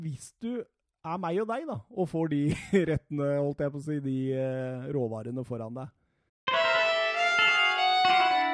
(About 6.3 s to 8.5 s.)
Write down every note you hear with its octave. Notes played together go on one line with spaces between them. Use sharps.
C5
B4 C#5 E5
A#4 C5
A4 B4
G4 A4
F5
A4
F#4 G#4
F#5
F#4
F4 G4
E4 F#4
D4 E4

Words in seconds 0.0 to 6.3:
hvis du er meg og deg, da, og får de rettene, holdt jeg på å si, de eh, råvarene foran deg,